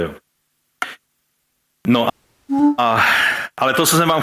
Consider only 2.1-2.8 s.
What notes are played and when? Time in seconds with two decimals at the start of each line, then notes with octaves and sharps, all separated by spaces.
2.50 C#4
2.59 D4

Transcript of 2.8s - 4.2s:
a, ale to, co jsem vám